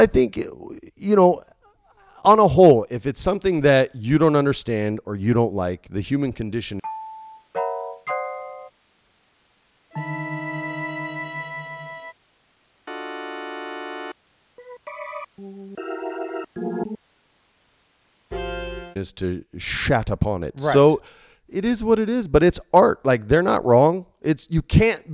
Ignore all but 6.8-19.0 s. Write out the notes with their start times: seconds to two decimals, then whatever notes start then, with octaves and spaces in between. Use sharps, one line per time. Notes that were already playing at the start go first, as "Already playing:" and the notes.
6.84 A5
7.55 A#4 C#5 E5 F#5 A#5 B5
8.07 C5 D5 F#5 C6 D#6 C7
9.95 D3 D#3 D#4 E5 A5 B5
12.87 D4 F4 F#4 A4 D#5 F#5
14.58 B4
14.87 D5 D#5 B5 C#6 D6
15.38 G3
15.77 E4 F#4 G4 A#4 E5 F5
16.56 F3 F#3 A3 A#3 F4 G#4
16.85 G#3 A3
18.31 G#1 F3 F#4 G4 C5 F5